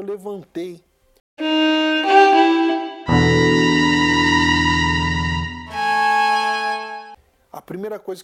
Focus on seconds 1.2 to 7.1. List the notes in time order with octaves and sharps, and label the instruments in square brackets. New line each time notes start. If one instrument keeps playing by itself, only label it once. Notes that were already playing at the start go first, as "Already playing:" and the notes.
[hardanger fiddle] D#4
G4
E4
[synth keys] E2 B2 D3 [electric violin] A#5 B5
[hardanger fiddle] A3 G#5